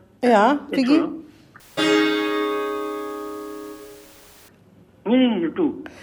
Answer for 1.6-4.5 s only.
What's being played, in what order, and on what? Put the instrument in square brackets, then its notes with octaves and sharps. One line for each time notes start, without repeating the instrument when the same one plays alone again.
[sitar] C#4 D#4 G#4